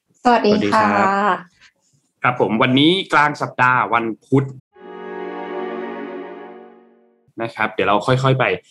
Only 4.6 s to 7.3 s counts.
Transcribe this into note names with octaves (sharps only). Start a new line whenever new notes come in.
F#3 A#3 D4 F4 F#4 G#4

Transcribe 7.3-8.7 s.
นะครับ เดี๋ยวเราค่อยๆ ไป